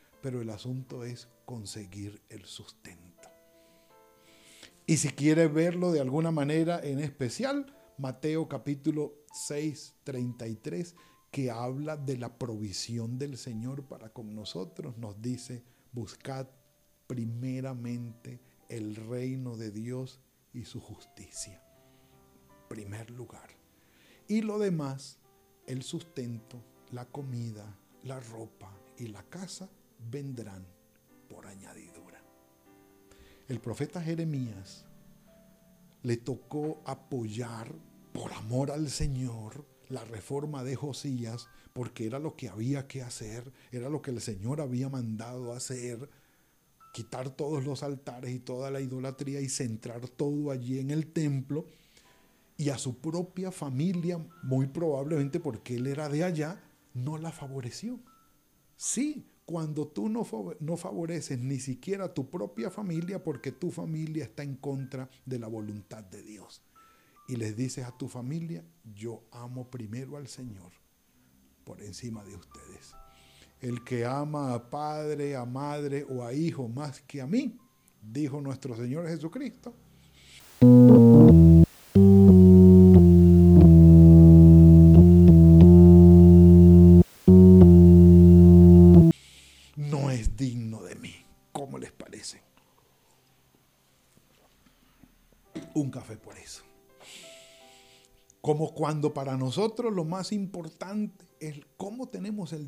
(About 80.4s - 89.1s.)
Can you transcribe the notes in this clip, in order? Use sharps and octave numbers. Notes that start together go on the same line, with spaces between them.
B2 B3
A3
A#2 A#3
D3
D#3
E2 E3
G2 G3
F#2 F#3
F2 F3
D#3
E2 E3
F2 F3
E2 E3
F2 F3
F#2 F#3
F2 F3
E3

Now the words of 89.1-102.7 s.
no es digno de mí. ¿Cómo les parece? un café por eso. Como cuando para nosotros lo más importante es cómo tenemos el